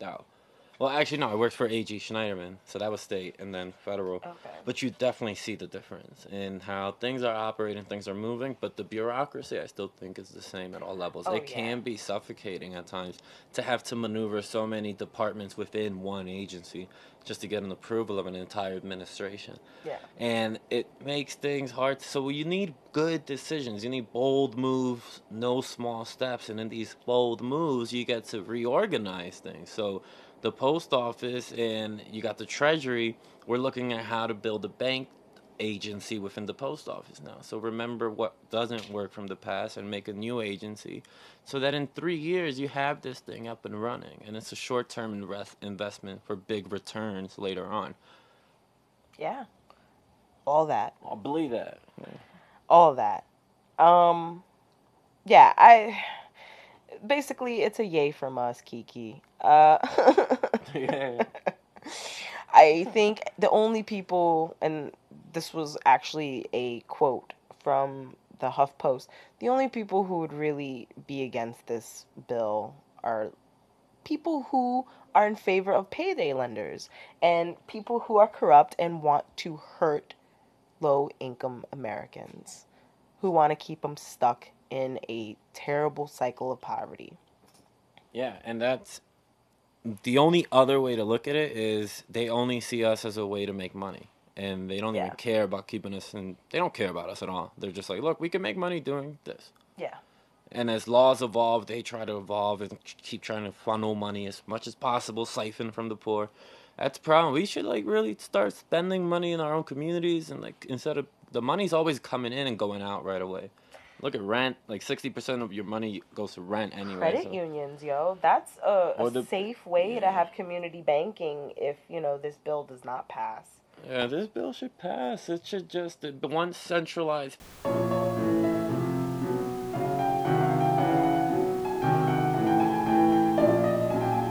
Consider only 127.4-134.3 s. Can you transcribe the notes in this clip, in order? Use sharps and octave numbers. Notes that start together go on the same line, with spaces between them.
A#2 F3 C#5
C#5
A2 E3
E5
C3 F3
B2 F#3
C#3 F#3 F5
G5
C3 D#3 F#3 F#5
F5
G5
C#3 E3 F#5
F5
F#5
B2 F#3
G#5
C3 D#3 F#3 G5
F#5
A2 E3 F#5
G5
G#5
G#5
A2 E3 G5
G5
A#2 F3 D5
D#5
A#2 F#3 G#5
G5
G#5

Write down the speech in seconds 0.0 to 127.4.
out. Well, actually, no. I worked for A.G. Schneiderman, so that was state and then federal. okay. But you definitely see the difference in how things are operating, things are moving, but the bureaucracy I still think is the same at all levels. Oh, it yeah. can be suffocating at times to have to maneuver so many departments within one agency just to get an approval of an entire administration. Yeah. And it makes things hard. So you need good decisions. You need bold moves, no small steps. And in these bold moves, you get to reorganize things. So the post office and you got the treasury, we're looking at how to build a bank agency within the post office now. So remember what doesn't work from the past and make a new agency so that in three years you have this thing up and running. And it's a short term invest- investment for big returns later on. Yeah. All that. I'll believe that. All that. Um yeah, I basically it's a yay from us, Kiki. Uh Yeah. I think the only people and this was actually a quote from the Huff Post. The only people who would really be against this bill are people who are in favor of payday lenders and people who are corrupt and want to hurt low income Americans who want to keep them stuck in a terrible cycle of poverty. Yeah, and that's the only other way to look at it is they only see us as a way to make money. And they don't Yeah. even care about keeping us and they don't care about us at all. They're just like, look, we can make money doing this. Yeah. And as laws evolve, they try to evolve and keep trying to funnel money as much as possible, siphon from the poor. That's the problem. We should like really start spending money in our own communities and like instead of the money's always coming in and going out right away. Look at rent. Like sixty percent of your money goes to rent anyway. credit so- unions, yo. That's a, a the- safe way to have community banking if, you know, this bill does not pass. Yeah, this bill should pass. It should just be one centralized